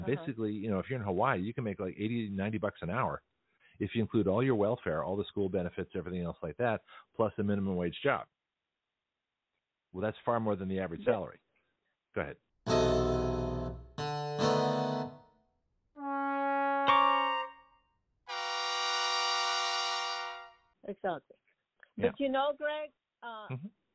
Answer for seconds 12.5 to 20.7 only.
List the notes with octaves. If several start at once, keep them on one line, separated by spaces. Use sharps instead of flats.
B1 E2 C3 A4 D#5
D3
D3 D#3 A3 B3
C#4
C5 A#5 C#6 D6
F#4 B4 F5 G5 A#5 D6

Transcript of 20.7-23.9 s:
Exactly. Yeah. But you know, Greg, uh, Mhm.